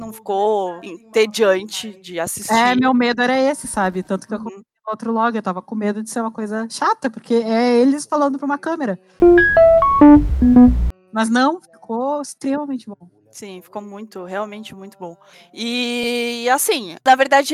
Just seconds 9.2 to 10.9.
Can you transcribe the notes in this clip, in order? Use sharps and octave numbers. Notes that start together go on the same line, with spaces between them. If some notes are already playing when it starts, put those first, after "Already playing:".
F4
G#6
E5
C#6
D4
G1
C2
B3
B3
A#1